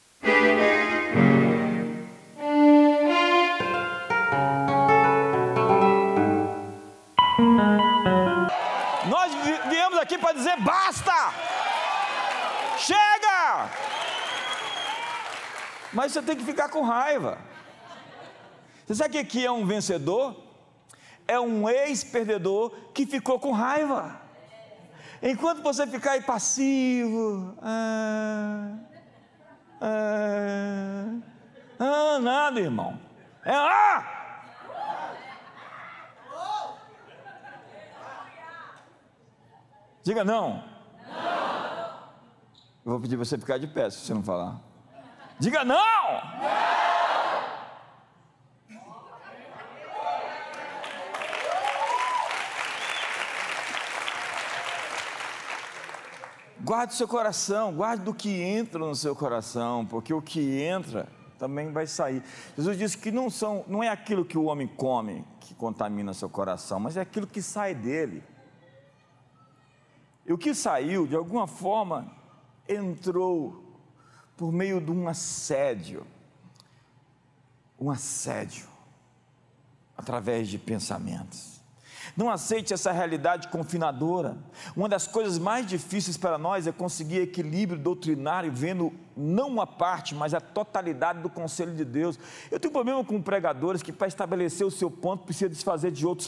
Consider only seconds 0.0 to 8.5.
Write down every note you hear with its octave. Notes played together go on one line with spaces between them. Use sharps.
A3 D4 G4 G#4 B4
D#4 F4 G#4
A#2 C#3 F#3 G3
D#3
D4
F4
C5
F5
A#4
C#3
C#4
A4
B4
B2
A3
G3
E5
G#2
B5
A#3
G#3
B5
F#3
F4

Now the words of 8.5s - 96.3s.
Nós viemos aqui para dizer basta. Chega! Mas você tem que ficar com raiva. Você sabe o que é um vencedor? É um ex-perdedor que ficou com raiva. Enquanto você ficar aí passivo, ah, ah, ah, nada, irmão. É ah! Diga não. não. Eu vou pedir você ficar de pé se você não falar. Diga não! não! Guarde seu coração, guarde do que entra no seu coração, porque o que entra também vai sair. Jesus disse que não, são, não é aquilo que o homem come que contamina seu coração, mas é aquilo que sai dele. E o que saiu, de alguma forma, entrou por meio de um assédio. Um assédio através de pensamentos. Não aceite essa realidade confinadora. Uma das coisas mais difíceis para nós é conseguir equilíbrio doutrinário, vendo não uma parte, mas a totalidade do conselho de Deus. Eu tenho problema com pregadores que, para estabelecer o seu ponto, precisa desfazer de outros